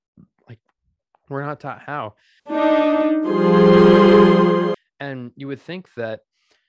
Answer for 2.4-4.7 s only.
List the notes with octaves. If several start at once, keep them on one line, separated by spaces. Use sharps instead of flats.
D4 D#4
F3 G3 G#4 C6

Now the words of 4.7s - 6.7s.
And you would think that